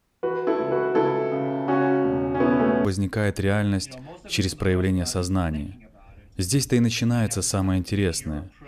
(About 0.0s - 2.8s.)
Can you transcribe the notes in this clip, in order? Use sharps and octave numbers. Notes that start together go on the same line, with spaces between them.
E3 F#4 B4
E4 A4
C#2
F#4 B4
C#2 E4 A4
C#3
C#3 C#4 F#4
E1
C#4
E3 B3 E4
A3 C#4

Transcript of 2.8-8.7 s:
возникает реальность через проявление сознания. Здесь-то и начинается самое интересное.